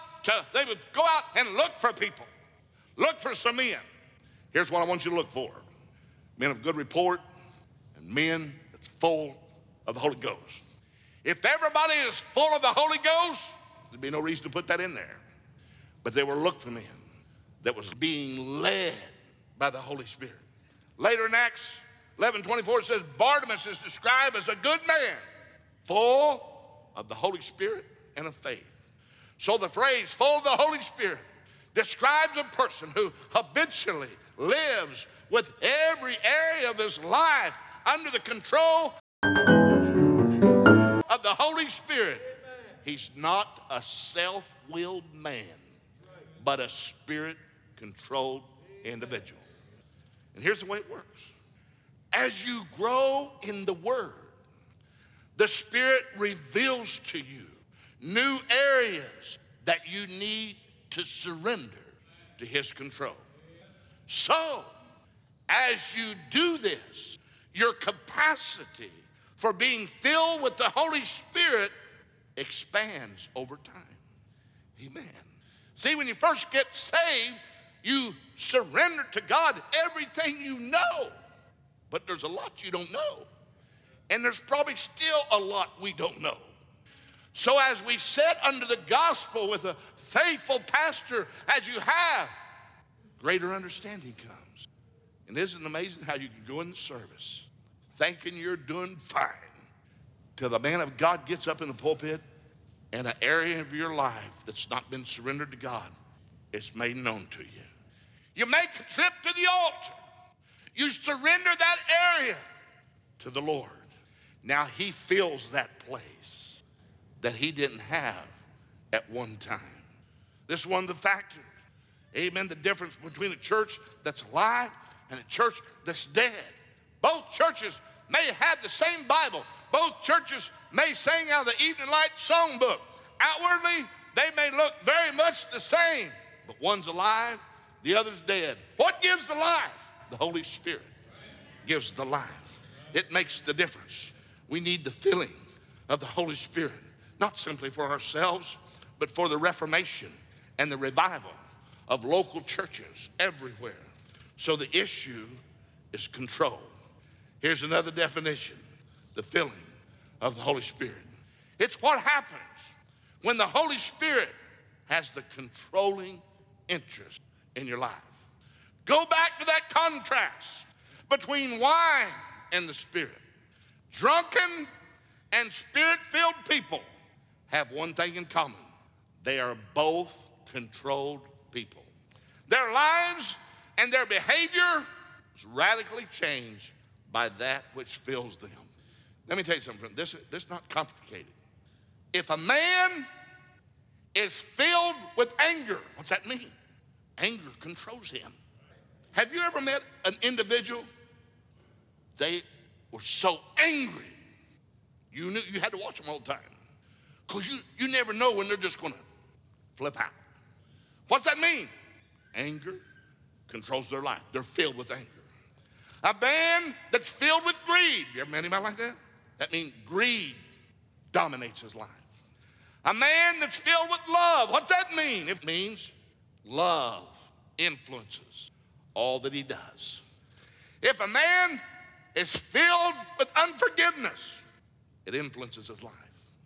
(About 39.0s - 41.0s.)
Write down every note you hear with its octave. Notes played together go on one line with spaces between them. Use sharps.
G2 G6
G6
E3 G#3 B3 F#6
F#2
D3 F#3
A#2
G3 B3
A2 F6